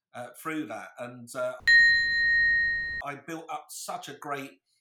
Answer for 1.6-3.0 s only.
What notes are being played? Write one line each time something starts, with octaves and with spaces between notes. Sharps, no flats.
A#6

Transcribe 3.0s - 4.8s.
I built up such a great